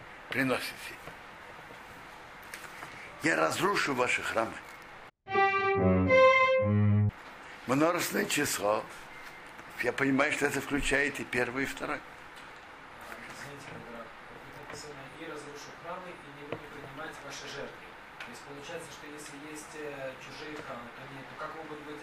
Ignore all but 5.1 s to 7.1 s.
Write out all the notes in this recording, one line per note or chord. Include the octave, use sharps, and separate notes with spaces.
G4
F#2
C5
G#2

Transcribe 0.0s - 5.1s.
приносите. Я разрушу ваши храмы.